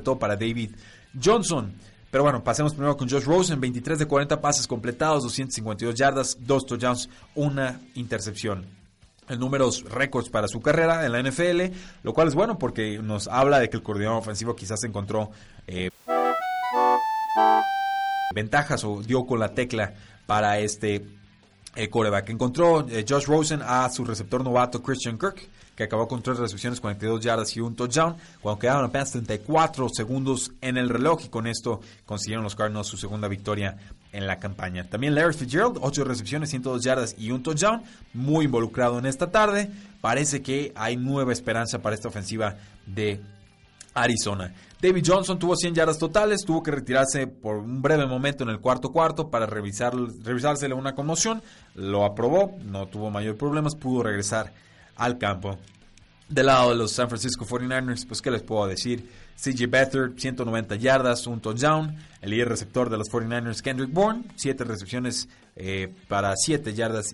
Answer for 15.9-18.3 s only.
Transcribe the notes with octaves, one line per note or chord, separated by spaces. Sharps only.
B3 E4 G4 E5
D5
E5
F#5
B5
B3 D4 F#4 A5
A5
A3 E4 G4 G5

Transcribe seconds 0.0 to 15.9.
todo para David Johnson. Pero bueno, pasemos primero con Josh Rosen, 23 de 40 pases completados, 252 yardas, 2 touchdowns, una intercepción. En números récords para su carrera en la NFL, lo cual es bueno porque nos habla de que el coordinador ofensivo quizás encontró eh,